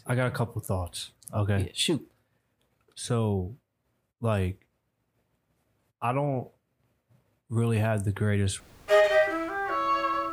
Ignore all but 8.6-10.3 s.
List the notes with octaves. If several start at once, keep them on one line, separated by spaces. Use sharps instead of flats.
G#4 D#5
G#4
G4
E4
G4
E4 C#5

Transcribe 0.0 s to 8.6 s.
I got a couple thoughts. Okay, Yeah, shoot. so like, I don't really have the greatest